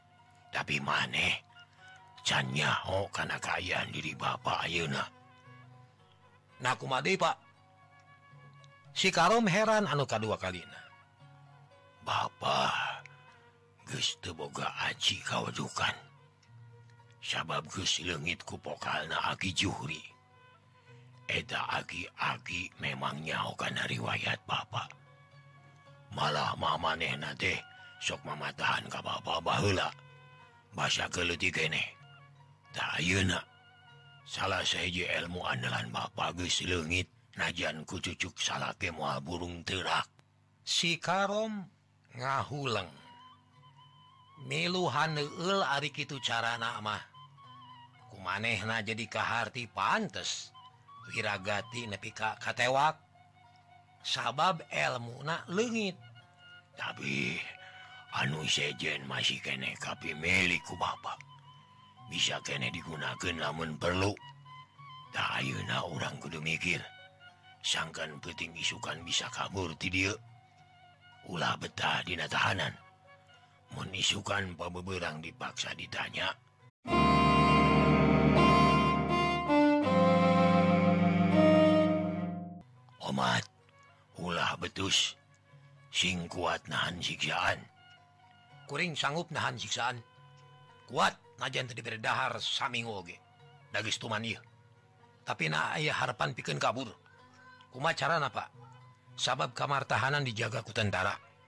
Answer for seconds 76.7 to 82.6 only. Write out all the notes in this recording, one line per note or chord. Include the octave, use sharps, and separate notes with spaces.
D2 C3 D#3 G3 F4
F4
F4
D4
G2 F3 C4
D#4